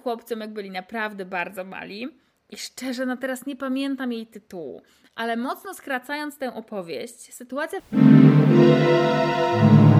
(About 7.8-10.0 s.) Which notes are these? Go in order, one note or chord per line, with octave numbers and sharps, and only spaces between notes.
D3 D#3 G3 A3 C4
F4 B4 E5 A#5
A2 D3 D#3 G#3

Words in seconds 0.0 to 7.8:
chłopcom, jak byli naprawdę bardzo mali. I szczerze, no teraz nie pamiętam jej tytułu, ale mocno skracając tę opowieść, sytuacja